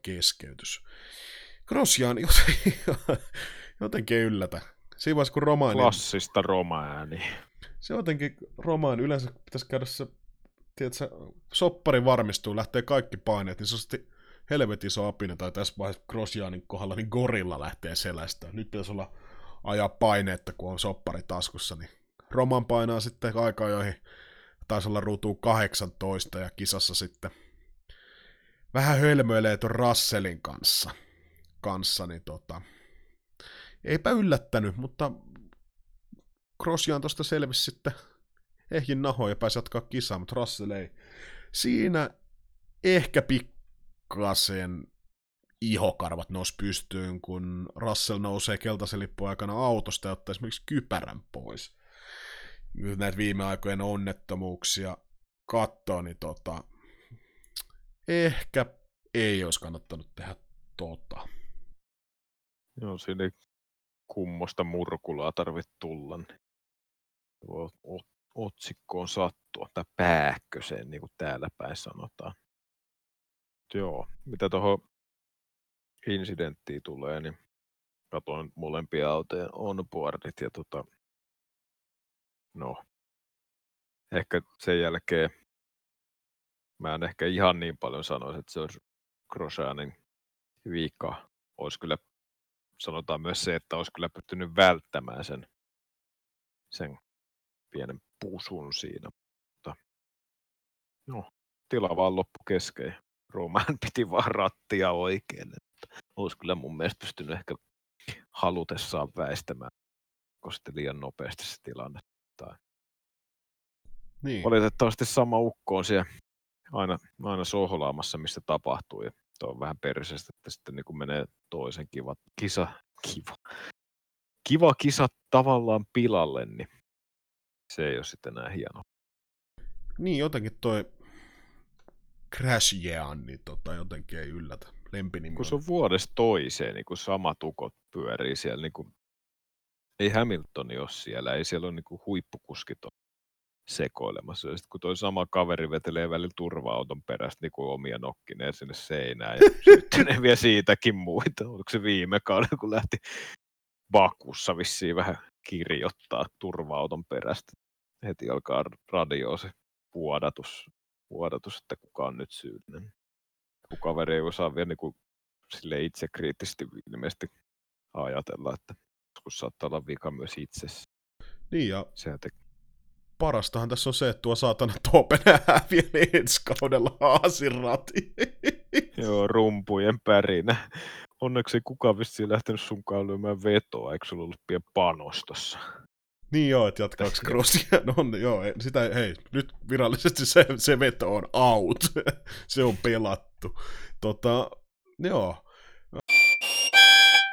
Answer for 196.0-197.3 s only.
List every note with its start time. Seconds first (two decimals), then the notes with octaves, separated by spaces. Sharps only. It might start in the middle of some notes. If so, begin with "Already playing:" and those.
196.10 D7
196.42 F7
196.73 G5 G#6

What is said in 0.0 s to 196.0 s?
keskeytys. Grosjean jotenkin, jotenkin yllätä. Siinä vaiheessa, kun Romaani... Klassista romaani. Se jotenkin Romaan yleensä pitäisi käydä se, tiedätkö, soppari varmistuu, lähtee kaikki paineet, niin se on sitten helvetin iso apina, tai tässä vaiheessa Grosjeanin kohdalla, niin gorilla lähtee selästä. Nyt pitäisi olla ajaa paineetta, kun on soppari taskussa, niin Roman painaa sitten aikaa, joihin taisi olla ruutuu 18 ja kisassa sitten vähän hölmöilee tuon Russellin kanssa, kanssa niin tota, eipä yllättänyt, mutta Grosjean tuosta selvisi sitten ehjin nahoja ja pääsi jatkaa kisaa, mutta Russell ei. Siinä ehkä pikkasen ihokarvat nousi pystyyn, kun Russell nousee keltaisen lippuun aikana autosta ja ottaa esimerkiksi kypärän pois. Nyt näitä viime aikojen onnettomuuksia katsoo, niin tota, ehkä ei olisi kannattanut tehdä tota. Joo, siinä ei kummosta murkulaa tarvitse tulla. Niin voi otsikkoon sattua, tai pääkköseen, niin kuin täällä päin sanotaan. Joo, mitä tuohon incidenttiin tulee, niin katoin molempia autojen onboardit ja tota, no, ehkä sen jälkeen mä en ehkä ihan niin paljon sanoisi, että se olisi Grosjeanin vika. Olisi kyllä, sanotaan myös se, että olisi kyllä pystynyt välttämään sen, sen pienen pusun siinä. Mutta, no, tila vaan loppu kesken. Roman piti vaan rattia oikein. Olisi kyllä mun mielestä pystynyt ehkä halutessaan väistämään, koska liian nopeasti se tilanne. Tai... Niin. Valitettavasti sama ukko on siellä aina, aina soholaamassa, missä tapahtuu. Ja tuo on vähän perseestä, että sitten niin kun menee toisen kiva kisa, kiva, kiva kisa tavallaan pilalle, niin se ei ole sitten enää hieno. Niin, jotenkin toi Crash Jean, niin tota, jotenkin ei yllätä. Lempinimi Kun se on vuodesta toiseen, niin kun samat ukot pyörii siellä, niin kun, ei Hamiltoni ole siellä, ei siellä ole niin huippukuskit ole sekoilemassa. Ja sitten kun toi sama kaveri vetelee välillä turva-auton perästä niin kuin omia nokkineen sinne seinään ja sitten vielä siitäkin muita. Oliko se viime kauden, kun lähti Bakussa vissiin vähän kirjoittaa turva-auton perästä. Heti alkaa radioon se puodatus, puodatus, että kuka on nyt syyllinen. Kun kaveri ei osaa vielä niin kuin sille itse kriittisesti ilmeisesti ajatella, että joskus saattaa olla vika myös itsessä. Niin ja Sehän te- parastahan tässä on se, että tuo saatana Topen häviää ensi kaudella Haasirati. Joo, rumpujen pärinä. Onneksi kukaan vissiin lähtenyt sunkaan lyömään vetoa, eikö sulla ollut pieni panos tossa? Niin joo, että jatkaako Crossia? No on, joo, ei- sitä, hei, nyt virallisesti se, se veto on out. se on pelattu. Tota, joo.